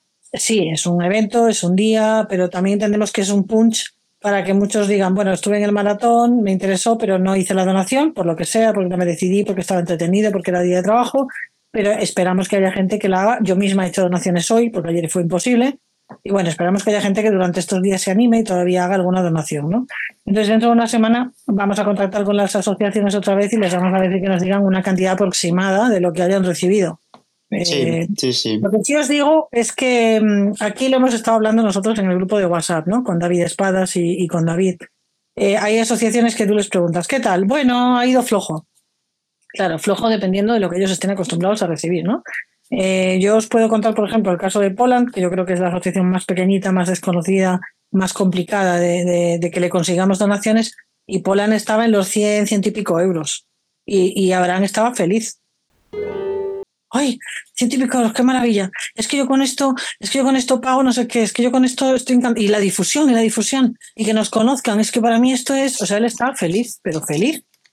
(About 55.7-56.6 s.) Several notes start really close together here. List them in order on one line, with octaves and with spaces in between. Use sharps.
G#4 B4 D5 A5 G4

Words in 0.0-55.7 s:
sí es un evento, es un día, pero también entendemos que es un punch para que muchos digan, bueno, estuve en el maratón, me interesó, pero no hice la donación, por lo que sea, porque no me decidí, porque estaba entretenido, porque era día de trabajo, pero esperamos que haya gente que la haga. Yo misma he hecho donaciones hoy, porque ayer fue imposible, y bueno, esperamos que haya gente que durante estos días se anime y todavía haga alguna donación, ¿no? Entonces, dentro de una semana vamos a contactar con las asociaciones otra vez y les vamos a decir que nos digan una cantidad aproximada de lo que hayan recibido. Sí, Eh, sí, sí. lo que sí os digo es que mm, aquí lo hemos estado hablando nosotros en el grupo de WhatsApp, ¿no? Con David Espadas y, y con David. Eh, hay asociaciones que tú les preguntas, ¿qué tal? Bueno, ha ido flojo. Claro, flojo dependiendo de lo que ellos estén acostumbrados a recibir, ¿no? Eh, yo os puedo contar, por ejemplo, el caso de Poland, que yo creo que es la asociación más pequeñita, más desconocida, más complicada de, de- de que le consigamos donaciones, y Poland estaba en los 100, 100 y pico euros. Y, y Abraham estaba feliz